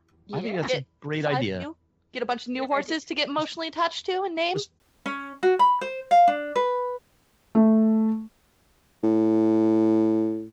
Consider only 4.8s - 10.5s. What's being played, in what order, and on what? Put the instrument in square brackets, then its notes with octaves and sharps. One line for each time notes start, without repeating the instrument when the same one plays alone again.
[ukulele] C#4
F#4
B5
C5
F5
D4
B4
[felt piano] A3
[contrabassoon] A2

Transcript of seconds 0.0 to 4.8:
I think that's Get a great idea. new- Get a bunch of new horses to get emotionally attached to and name.